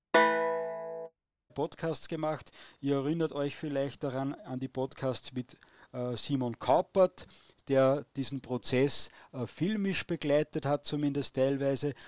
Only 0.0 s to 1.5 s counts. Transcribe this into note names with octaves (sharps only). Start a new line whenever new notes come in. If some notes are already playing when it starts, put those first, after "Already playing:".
E3 A3 B4